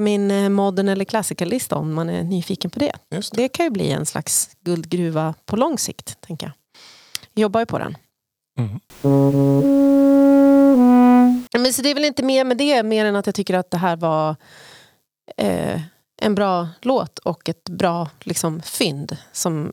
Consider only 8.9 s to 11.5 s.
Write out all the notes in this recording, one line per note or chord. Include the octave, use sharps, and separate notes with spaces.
C#3
C#3
C#4
B3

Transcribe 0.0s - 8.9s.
min eh, modern eller classical-lista om man är nyfiken på det. Just det. Det kan ju bli en slags guldgruva på lång sikt, tänker jag. Jag jobbar ju på den. Mm.